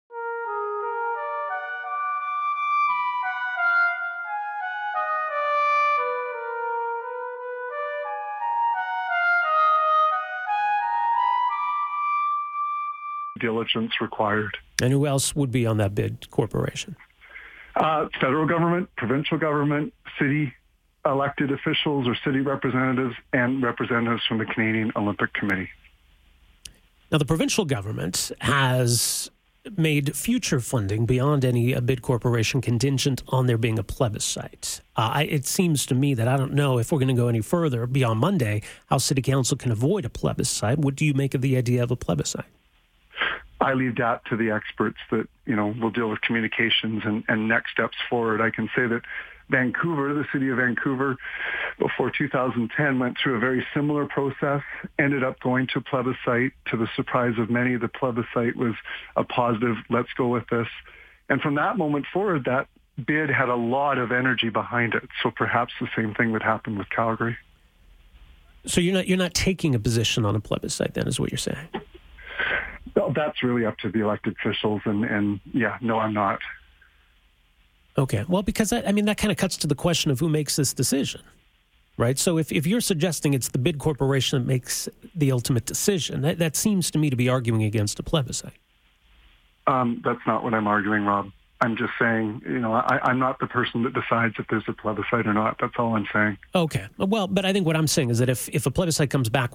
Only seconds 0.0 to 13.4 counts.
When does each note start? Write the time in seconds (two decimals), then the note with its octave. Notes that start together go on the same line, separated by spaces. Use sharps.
0.12 A#4
0.46 G#4
0.82 A#4
1.16 D5
1.50 F#5
1.85 D6
2.19 D6
2.54 D6
2.89 B5
3.23 F#5
3.57 F5
4.27 G#5
4.61 F#5
4.95 D#5
5.30 D5
5.98 B4
6.33 A#4
7.02 B4
7.37 B4
7.71 D5
8.05 G#5
8.41 A#5
8.75 F#5
9.09 F5
9.43 D#5
9.78 D#5
10.12 F#5
10.47 G#5
10.81 A#5
11.15 B5
11.50 D6
11.85 D6
12.55 D6
12.89 D6